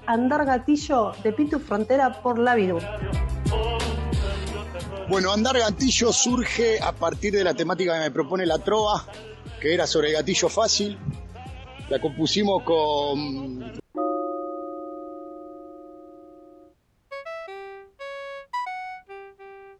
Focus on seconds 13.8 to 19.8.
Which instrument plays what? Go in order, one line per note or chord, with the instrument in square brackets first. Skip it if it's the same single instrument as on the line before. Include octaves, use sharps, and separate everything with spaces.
[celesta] D#4 F4 F#4 C#5 F5 D#6
[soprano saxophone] C#5
E5
G4
C#5
B5
F#5
G4
G4